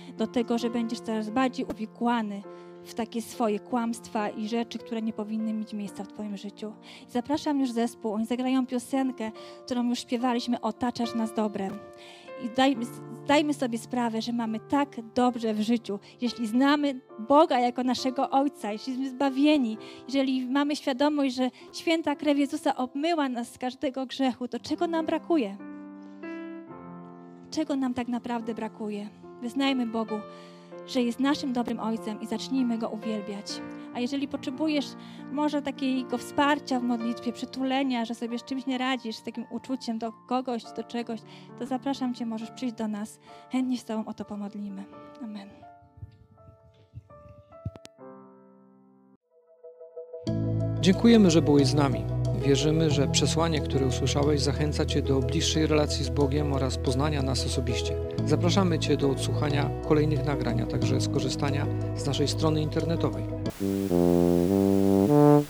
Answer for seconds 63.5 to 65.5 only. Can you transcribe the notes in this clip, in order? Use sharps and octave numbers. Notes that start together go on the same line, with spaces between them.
G2
F2
G2
D3